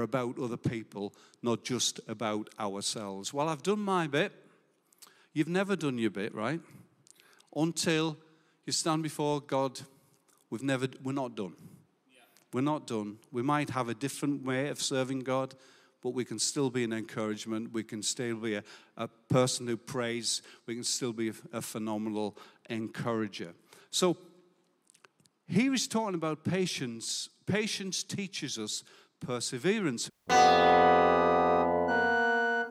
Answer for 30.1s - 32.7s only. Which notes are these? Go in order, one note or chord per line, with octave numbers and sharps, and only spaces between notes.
F2 B3 G4 D#6
A#3 F#6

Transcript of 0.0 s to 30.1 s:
about other people, not just about ourselves. Well, I've done my bit. You've never done your bit, right? Until you stand before God, we've never, we're not done. We're not done. We might have a different way of serving God but we can still be an encouragement. We can still be a, a person who prays. We can still be a, a phenomenal encourager. So here he's talking about patience. Patience teaches us perseverance.